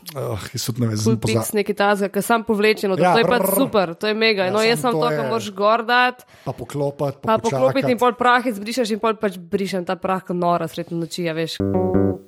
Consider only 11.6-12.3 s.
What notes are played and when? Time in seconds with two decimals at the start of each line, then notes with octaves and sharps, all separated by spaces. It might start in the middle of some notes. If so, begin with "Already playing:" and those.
Already playing: G2
11.74 F#3
11.94 G2